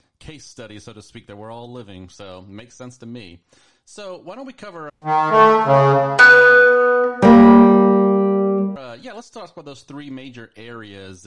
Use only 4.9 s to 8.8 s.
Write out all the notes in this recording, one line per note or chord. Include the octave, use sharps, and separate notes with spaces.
D#3
A3
C#3
B3
G3 A#3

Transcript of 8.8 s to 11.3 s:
Uh, yeah, let's talk about those three major areas.